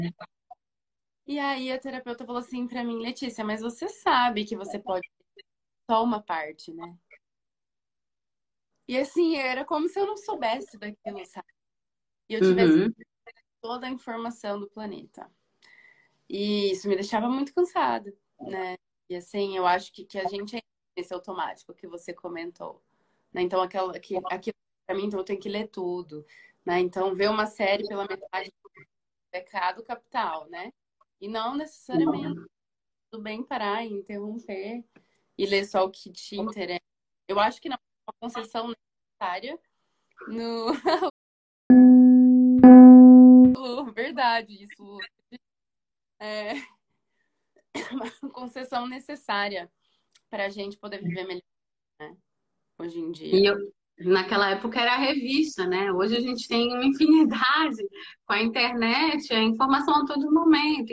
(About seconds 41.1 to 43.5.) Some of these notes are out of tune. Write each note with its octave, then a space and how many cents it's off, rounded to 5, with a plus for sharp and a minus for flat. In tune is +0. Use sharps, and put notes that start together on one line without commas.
B3 +35
B3 +40